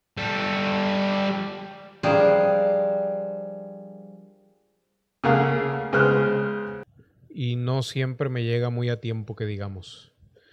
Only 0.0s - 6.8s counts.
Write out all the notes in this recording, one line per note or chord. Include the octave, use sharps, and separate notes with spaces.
G3 A4
F3 G3 D4 G#4 A#4 C5
C#3 A3 A#3 G#4 F5 F#5
C#3 G#3 B3 C5 F6 F#6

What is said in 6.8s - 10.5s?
Y no siempre me llega muy a tiempo, que digamos.